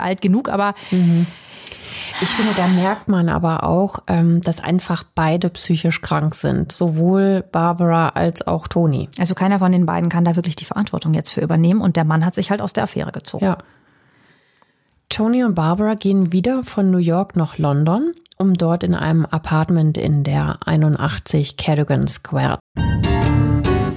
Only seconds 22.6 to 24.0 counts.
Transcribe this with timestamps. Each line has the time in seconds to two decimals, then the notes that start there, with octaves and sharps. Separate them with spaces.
22.77 D#1 D2 G2 A#2 E3 C#4 A#5 G6
23.03 C2 G3 D4 C#5 F5 A5 A#5
23.22 A2 D3 A#3 C4 D4
23.64 G1 D#2 G#2 B2 G3 B3 C#4 F#4